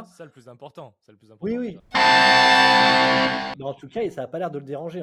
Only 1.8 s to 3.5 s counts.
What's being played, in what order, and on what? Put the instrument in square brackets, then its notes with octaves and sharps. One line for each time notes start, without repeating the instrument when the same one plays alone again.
[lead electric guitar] C4 E4 [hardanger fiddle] F#5 A5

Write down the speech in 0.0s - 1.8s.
C'est ça le plus important. Le plus important oui, oui.